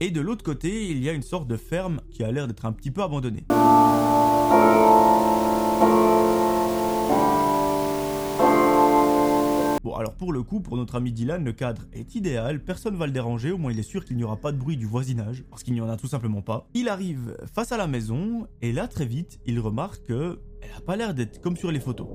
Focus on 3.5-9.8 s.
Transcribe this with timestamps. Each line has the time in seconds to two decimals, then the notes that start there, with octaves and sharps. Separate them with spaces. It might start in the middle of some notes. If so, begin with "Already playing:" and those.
Already playing: A#2 A3 D4
4.50 A2 F3 A3 A#4
4.61 A4
4.73 A#4
5.80 A2 F3 A3 A#4
7.09 D3 G3
8.39 D3 F3 A3 C5
9.58 C5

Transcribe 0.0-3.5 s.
Et de l'autre côté, il y a une sorte de ferme qui a l'air d'être un petit peu abandonnée.